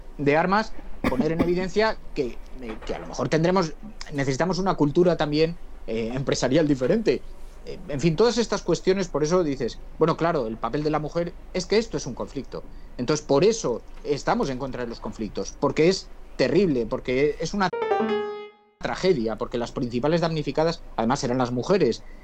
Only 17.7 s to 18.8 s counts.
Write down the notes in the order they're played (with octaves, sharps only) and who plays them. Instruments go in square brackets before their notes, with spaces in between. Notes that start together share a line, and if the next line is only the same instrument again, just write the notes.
[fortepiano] A#4
A4
G4
A3
G#4